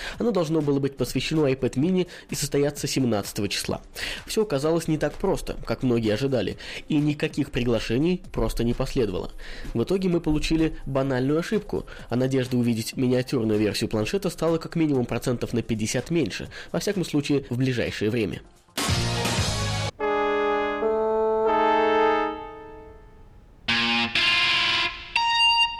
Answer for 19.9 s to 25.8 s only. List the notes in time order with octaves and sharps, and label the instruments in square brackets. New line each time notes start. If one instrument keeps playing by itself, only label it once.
[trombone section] G#3 D4 G#4
[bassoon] A3
[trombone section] D#4 G#4 A4
[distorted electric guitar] A#2
E4 F4
A#5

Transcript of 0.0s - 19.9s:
Оно должно было быть посвящено iPad mini и состояться 17 числа. Все оказалось не так просто, как многие ожидали, и никаких приглашений просто не последовало. В итоге мы получили банальную ошибку, а надежда увидеть миниатюрную версию планшета стала как минимум процентов на 50 меньше, во всяком случае в ближайшее время.